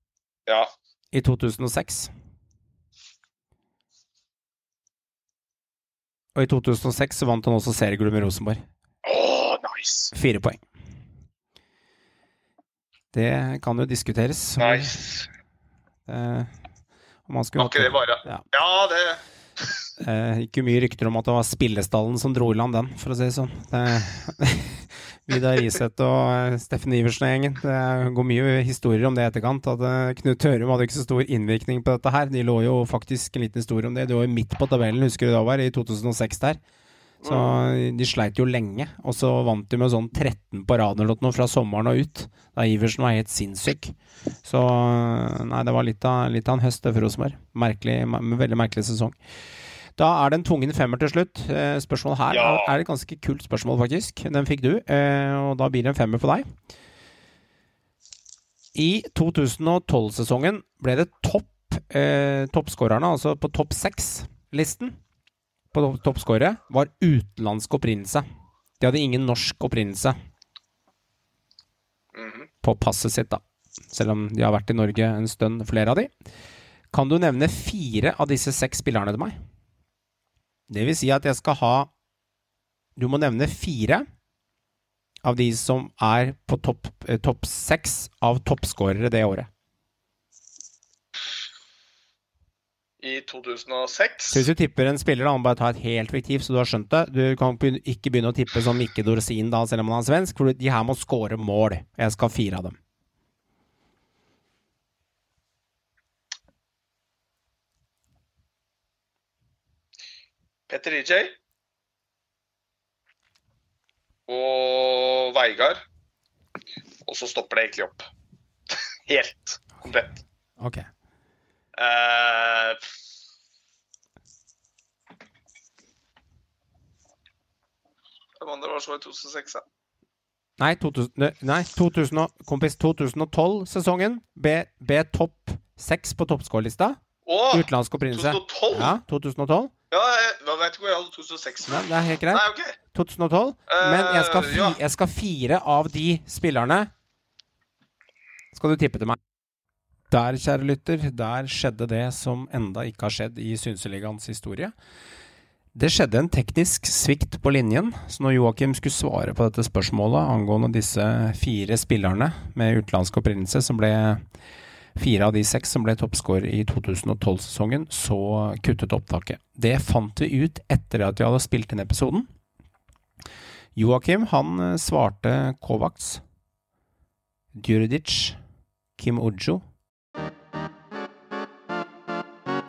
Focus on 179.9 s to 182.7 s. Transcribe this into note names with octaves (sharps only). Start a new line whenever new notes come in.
D#2 D#3 G3 A#3 D4
D#2 D#3 G3 A#3 D4
G#3 C#4 F#4 A4 D5
G#3 C#4 F#4 A4 D5
F3 A3 D4 F4
F3 A3 D4 F4
C#3 F#3 A#3 C#4 F#4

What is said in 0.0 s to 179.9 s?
Ja. i 2006. Og i 2006 så vant han også seriegull med Rosenborg. Åh, nice! Fire poeng. Det kan jo diskuteres. Nice. Eh, om han skulle Var ikke det bare Ja. Ja, det Eh, ikke mye rykter om at det var spillestallen som dro i land den, for å si det sånn. Det, Vidar Riseth og eh, Steffen Iversen og gjengen. Det går mye historier om det i etterkant. At eh, Knut Hørum hadde ikke så stor innvirkning på dette her. De lå jo faktisk en liten historie om det. De var jo midt på tabellen, husker du det var, i 2006 der. Så de sleit jo lenge, og så vant de med sånn 13 på rad eller noe fra sommeren og ut. Da Iversen var helt sinnssyk. Så nei, det var litt av, litt av en høst det for Rosenborg. Merkelig, me- veldig merkelig sesong. Da er det en tvungen femmer til slutt. Eh, Spørsmålet her Ja. er et ganske kult spørsmål, faktisk. Den fikk du, eh, og da blir det en femmer for deg. I 2012-sesongen ble det topp eh, toppskårerne, altså på topp seks-listen på toppskåret var utenlandsk opprinnelse. De hadde ingen norsk opprinnelse Mhm. på passet sitt, da. Selv om de har vært i Norge en stund, flere av de. Kan du nevne fire av disse seks spillerne til meg? Det vil si at jeg skal ha Du må nevne fire av de som er på topp eh, topp seks av toppskårere det året. I 2006 Så hvis du tipper en spiller, da, må bare ta et helt fiktivt, så du har skjønt det Du kan ikke begynne å tippe som Mikke Dorsin, da, selv om han er svensk, for de her må score mål. Jeg skal ha fire av dem. Petter EJ. Og Veigard. Og så stopper det egentlig opp. Helt komplett. Ok. Eh, Hvem andre var så i 2006, ja? Nei, 2000, nei 2000, kompis, 2012-sesongen ble, ble topp seks på toppskårerlista. Utenlandsk opprinnelse. 2012? Ja, 2012. Ja, jeg, jeg vet ikke hvor jeg hadde 2006. Nei, det er helt greit. Nei, ok. 2012. Men jeg skal, fi, jeg skal fire av de spillerne Skal du tippe til meg? Der, kjære lytter, der skjedde det som enda ikke har skjedd i Synseligaens historie. Det skjedde en teknisk svikt på linjen, så når Joakim skulle svare på dette spørsmålet angående disse fire spillerne med utenlandsk opprinnelse, som ble fire av de seks som ble toppscorer i 2012-sesongen, så kuttet opptaket. Det fant vi ut etter at vi hadde spilt inn episoden. Joakim han eh, svarte Kovacs, Djuridic, Kim Ujo